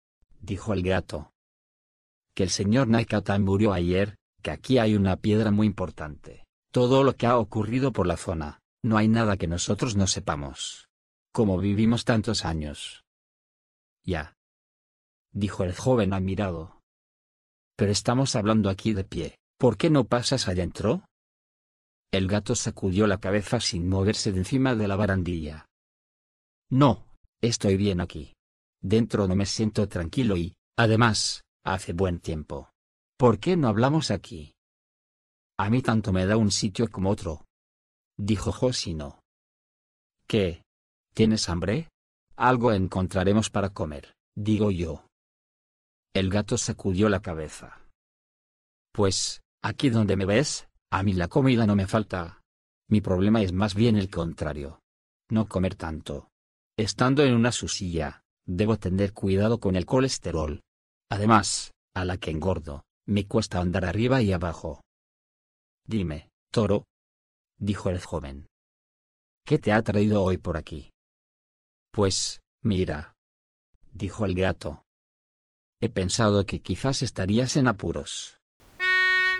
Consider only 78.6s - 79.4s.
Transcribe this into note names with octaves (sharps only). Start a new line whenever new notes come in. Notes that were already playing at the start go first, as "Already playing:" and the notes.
F#4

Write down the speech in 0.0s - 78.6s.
Dijo el gato. Que el señor Nakata murió ayer, que aquí hay una piedra muy importante. Todo lo que ha ocurrido por la zona, no hay nada que nosotros no sepamos. Como vivimos tantos años. Ya. Dijo el joven admirado. Pero estamos hablando aquí de pie, ¿por qué no pasas adentro? El gato sacudió la cabeza sin moverse de encima de la barandilla. No, estoy bien aquí. Dentro no me siento tranquilo y, además, hace buen tiempo. ¿Por qué no hablamos aquí? A mí tanto me da un sitio como otro. Dijo Josino. ¿Qué? ¿Tienes hambre? Algo encontraremos para comer, digo yo. El gato sacudió la cabeza. Pues, aquí donde me ves, a mí la comida no me falta. Mi problema es más bien el contrario. No comer tanto. Estando en una susilla, debo tener cuidado con el colesterol. Además, a la que engordo, me cuesta andar arriba y abajo. Dime, toro. Dijo el joven. ¿Qué te ha traído hoy por aquí? Pues, mira. Dijo el gato. He pensado que quizás estarías en apuros.